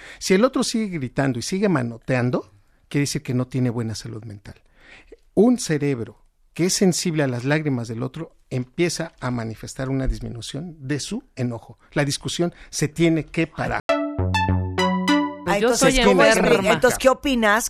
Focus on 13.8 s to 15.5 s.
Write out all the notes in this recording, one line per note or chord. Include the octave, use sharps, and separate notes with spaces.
D4 E5
F#2
A5
F#2
F#3 B5
D4 B5